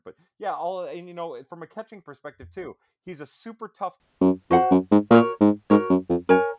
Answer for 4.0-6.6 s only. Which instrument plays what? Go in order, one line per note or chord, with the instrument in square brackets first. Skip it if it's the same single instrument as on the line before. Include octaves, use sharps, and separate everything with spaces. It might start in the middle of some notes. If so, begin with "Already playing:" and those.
[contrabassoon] F#2
[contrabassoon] F2 [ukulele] F#4 C5 F#5
[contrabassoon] F#2
G#2
[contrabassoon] A#2 [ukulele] F#4 A#4 C#5
[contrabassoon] G#2
[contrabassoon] G#2 [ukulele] F#4 A#4 C#5
[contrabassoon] F#2
F2
[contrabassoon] F#2 [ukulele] A#4 C#5 G#5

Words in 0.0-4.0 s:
But yeah, all and you know, from a catching perspective too, he's a super tough